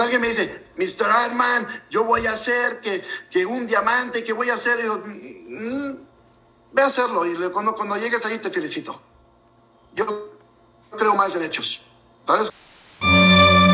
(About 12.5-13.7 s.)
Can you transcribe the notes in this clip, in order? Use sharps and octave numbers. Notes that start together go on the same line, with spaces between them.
F#2 D5 D6